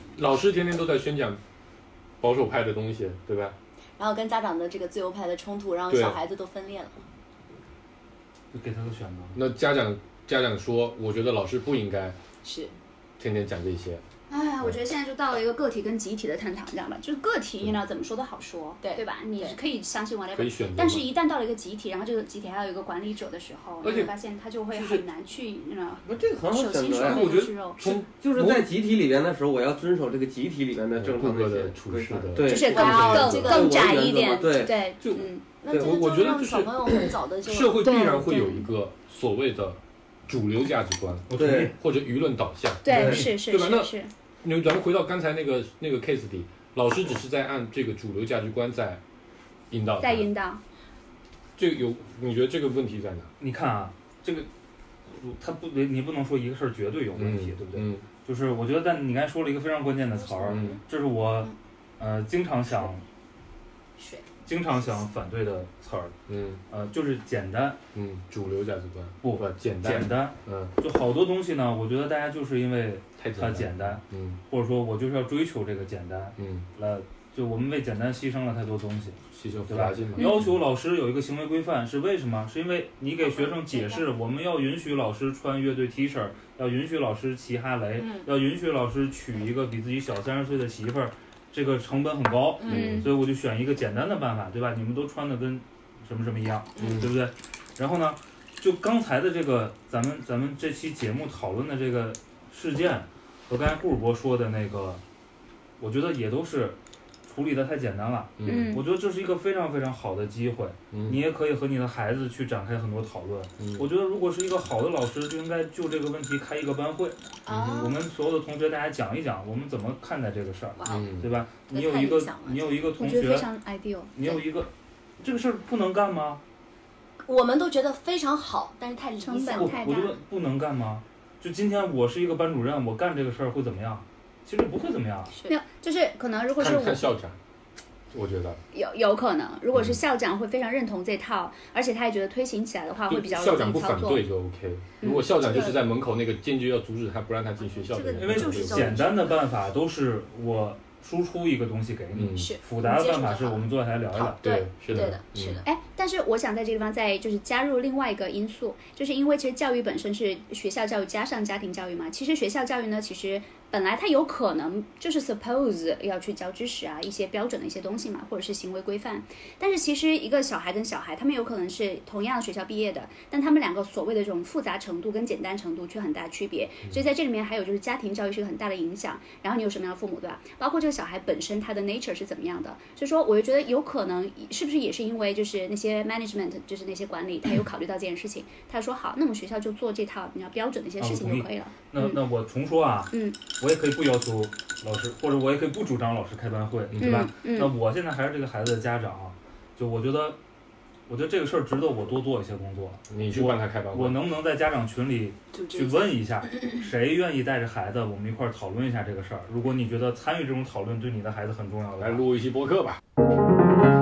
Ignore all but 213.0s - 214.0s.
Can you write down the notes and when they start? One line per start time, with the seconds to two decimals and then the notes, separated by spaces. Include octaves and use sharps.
213.17 F2 C#3 A#3
213.29 A#3
213.38 G#3
213.49 F#3
213.59 F3
213.69 F#3
213.79 G#3
213.83 C#3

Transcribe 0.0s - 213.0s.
老师天天都在宣讲保守派的东西，对吧？然后跟家长的这个自由派的冲突，让对小孩子都分裂了。就给他个选择。那家长家长说，我觉得老师不应该是，天天讲这些。哎，我觉得现在就到了一个个体跟集体的探讨，你知道吧？就是个体，你知道怎么说都好说，对。对吧？你是可以相信 whatever，可以选择但是一旦到了一个集体，然后这个集体还有一个管理者的时候，而且你会发现他就会很难去，你知道，不，这个很好手心手选择呀。我觉得背是肉，从就是在集体里边的时候，我要遵守这个集体里边的正常各个一些的处事的对，就是这个更更更窄一点，对。对，就嗯，那我我个就让觉得就是小朋友很早的就社会必然会有一个所谓的主流价值观对。或者舆论导向。对，是是是对吧？那 是是，你咱们回到刚才那个那个 case 里，老师只是在按这个主流价值观在 引导，在引导，这个有你觉得这个问题在哪？你看啊，这个他不，你不能说一个事儿绝对有问题，对不对？嗯就是我觉得，但你刚才说了一个非常关键的词儿，嗯这是我呃经常想水经常想反对的词儿，嗯。呃，就是简单。嗯，主流价值观。不不简单，简单，嗯，就好多东西呢，我觉得大家就是因为它简单，简单，嗯。或者说我就是要追求这个简单，嗯，来，就我们为简单牺牲了太多东西，牺牲复对吧？杂性嘛，要求老师有一个行为规范是为什么？是因为你给学生解释，我们要允许老师穿乐队 T 恤，要允许老师骑哈雷，嗯。要允许老师娶一个比自己小三十岁的媳妇儿，这个成本很高，嗯所以我就选一个简单的办法，对吧？你们都穿的跟什么什么一样，嗯对不对？然后呢，就刚才的这个咱们咱们这期节目讨论的这个事件，和刚才顾主播说的那个，我觉得也都是处理的太简单了。嗯我觉得这是一个非常非常好的机会，嗯你也可以和你的孩子去展开很多讨论。嗯我觉得如果是一个好的老师，就应该就这个问题开一个班会，嗯我们所有的同学大家讲一讲，我们怎么看待这个事儿，嗯对吧？你有一个你有一个同学，非常 ideal。你有一个这个事儿不能干吗？我们都觉得非常好，但是太理成想太大我觉得不能干吗？就今天我是一个班主任，我干这个事儿会怎么样？其实不会怎么样。没有，就是可能如果是看我看校长，我觉得有有可能，如嗯果是校长会非常认同这套，而且他也觉得推行起来的话会比较校长不容易操作。反对就 OK。如果校长就是在门口那个坚决要阻止他不让他进学校的人，这因为就是简单的办法都是我输出一个东西给你，嗯是复杂的办法是我们坐下来聊一聊。对对是的对的，嗯是的，哎，但是我想在这个地方再就是加入另外一个因素，就是因为其实教育本身是学校教育加上家庭教育嘛。其实学校教育呢，其实本来它有可能就是 suppose 要去教知识啊，一些标准的一些东西嘛，或者是行为规范。但是其实一个小孩跟小孩，他们有可能是同样学校毕业的，但他们两个所谓的这种复杂程度跟简单程度却很大区别。所以在这里面还有就是家庭教育是个很大的影响。然后你有什么样的父母，对吧？包括这个小孩本身他的 nature 是怎么样的，所以说我就觉得有可能是不是也是因为就是那些 management 就是那些管理，他有考虑到这件事情，他说好，那我们学校就做这套比较标准的一些事情就可以了。那嗯那我重说啊，嗯我也可以不要求老师，或者我也可以不主张老师开班会，对吧？嗯那我现在还是这个孩子的家长啊，就我觉得，我觉得这个事儿值得我多做一些工作。你去帮他开班会，我能不能在家长群里去问一下，谁愿意带着孩子，我们一块儿讨论一下这个事儿？如果你觉得参与这种讨论对你的孩子很重要的，来录一期播客吧。